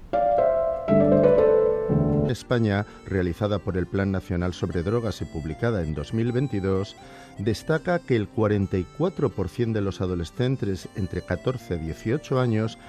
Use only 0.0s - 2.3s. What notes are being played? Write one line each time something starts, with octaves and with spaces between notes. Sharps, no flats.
D5 F5
C5 E5
G2 D3 A3 D4 E5
D5
C5
B4 D5
A4 C5
E1 D2 D3 A3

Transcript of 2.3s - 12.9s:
España, realizada por el Plan Nacional sobre Drogas y publicada en 2022, destaca que el 44% de los adolescentes entre 14 y 18 años